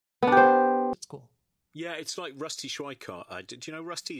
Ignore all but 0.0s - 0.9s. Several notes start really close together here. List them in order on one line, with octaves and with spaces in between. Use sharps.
B3 D4 G4 C5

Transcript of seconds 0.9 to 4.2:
It's cool. Yeah it's like rusty schweickart. Uh, do you know rusty?